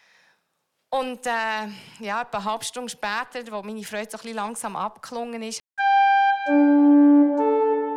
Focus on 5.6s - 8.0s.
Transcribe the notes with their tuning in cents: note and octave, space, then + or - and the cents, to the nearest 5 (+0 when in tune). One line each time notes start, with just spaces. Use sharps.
G5 +15
D4 -25
A4 +0